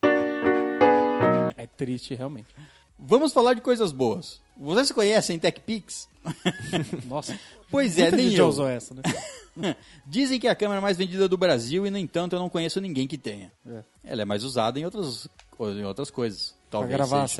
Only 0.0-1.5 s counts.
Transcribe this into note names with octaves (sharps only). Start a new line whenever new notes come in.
A#3 D4 F#4 D5
A#3 D4 F#4
B3 D4 G#4 B4
B2 F#3 A#3 D#4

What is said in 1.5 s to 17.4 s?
É triste, realmente. Vamos falar de coisas boas. Vocês conhecem TechPix? Nossa. Pois é, nem eu. usou essa, né? Dizem que é a câmera mais vendida do Brasil e, no entanto, eu não conheço ninguém que tenha. Ela é mais usada em outras, em outras coisas. Pra Talvez gravar seja.